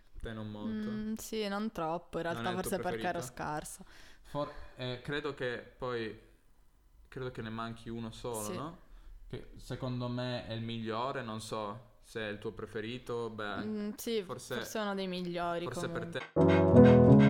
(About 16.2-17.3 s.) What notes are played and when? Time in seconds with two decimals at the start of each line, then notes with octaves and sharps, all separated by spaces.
16.36 F#2 E3 C#4
16.72 E1 E2 B2 G#3 B3
17.08 C#3 G#3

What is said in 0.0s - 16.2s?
te non molto. Mm, sì, non troppo, in realtà forse perché ero scarsa. For- eh, credo che poi credo che ne manchi uno solo, Sì. no? Che secondo me è il migliore, non so se è il tuo preferito, beh, Mm, sì, forse- forse, è uno dei migliori forse per comunque.